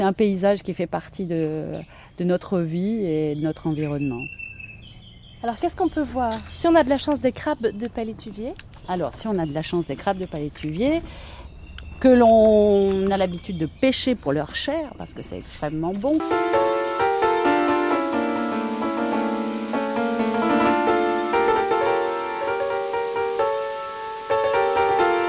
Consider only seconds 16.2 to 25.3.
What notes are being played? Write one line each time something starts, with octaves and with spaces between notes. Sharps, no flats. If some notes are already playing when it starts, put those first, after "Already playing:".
Already playing: E4 G4
F4 A4
A4 C#5
G4 A#4
F4 A4
D4 F4
D4 F4
C#4 E4
A#3 D4
A#3
A3
C#4 E4
A#3 D4
A3 C#4
A3 C#4
A#3
A3
A#3
E4
A#3 D4
E4
D4 F4
F4 A4
G4 A#4
A4
G4 A#4
F4 A4
C#5
G4 A#4
C#5
G4 A#4
C#5
G4 A#4
G4 A#4
G4 A#4
A4 C#5
A4 C#5
C#5
G4 A#4
G4 A#4
G4
F4 A4